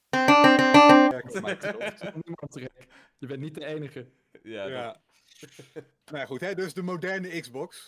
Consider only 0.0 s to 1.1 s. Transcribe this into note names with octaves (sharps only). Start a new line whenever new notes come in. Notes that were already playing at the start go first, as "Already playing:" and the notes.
C4
D4
C4
C4
D4
C4